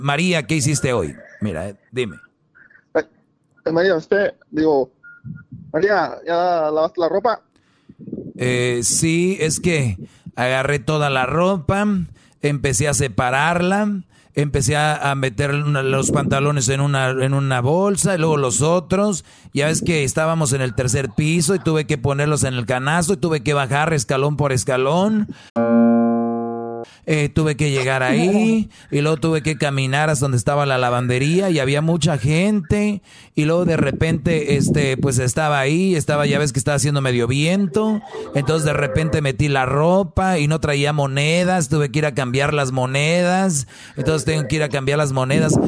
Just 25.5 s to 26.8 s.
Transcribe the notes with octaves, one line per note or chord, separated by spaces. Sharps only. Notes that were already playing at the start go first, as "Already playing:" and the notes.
A#2